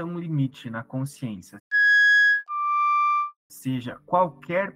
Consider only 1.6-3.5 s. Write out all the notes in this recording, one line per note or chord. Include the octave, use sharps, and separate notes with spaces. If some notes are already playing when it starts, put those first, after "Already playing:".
G#6
D6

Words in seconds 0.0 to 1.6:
um limite na consciência,